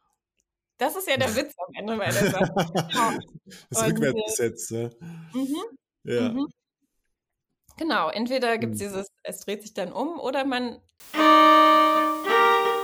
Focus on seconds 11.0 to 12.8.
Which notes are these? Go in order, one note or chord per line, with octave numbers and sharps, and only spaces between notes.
D#4 D5
G4 A#4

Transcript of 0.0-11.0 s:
Das ist ja der Witz am Ende meiner Sache. Genau. Das Rückwärtsgesetz, ja. Mhm. ja. Mhm. Genau, entweder gibt es mhm. dieses, es dreht sich dann um, oder man